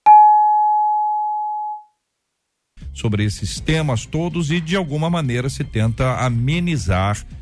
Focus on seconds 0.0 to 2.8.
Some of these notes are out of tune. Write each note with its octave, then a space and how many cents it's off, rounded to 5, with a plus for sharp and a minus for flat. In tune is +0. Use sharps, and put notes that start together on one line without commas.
G#5 +30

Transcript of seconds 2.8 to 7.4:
sobre esses temas todos e de alguma maneira se tenta amenizar